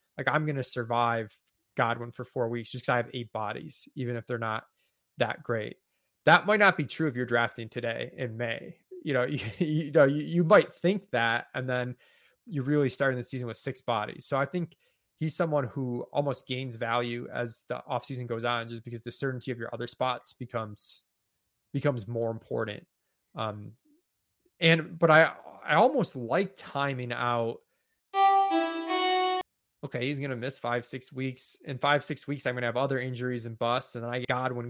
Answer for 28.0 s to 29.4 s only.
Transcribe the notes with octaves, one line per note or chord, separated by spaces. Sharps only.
G4
E4
F#4